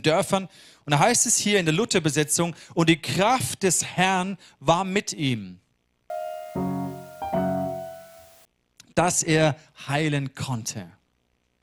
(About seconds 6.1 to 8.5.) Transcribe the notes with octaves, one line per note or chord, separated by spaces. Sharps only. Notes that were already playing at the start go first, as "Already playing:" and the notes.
Already playing: D#5 F5
F#2 C#3 F#3
G5
F#2 C#3 F#3 E5 F#5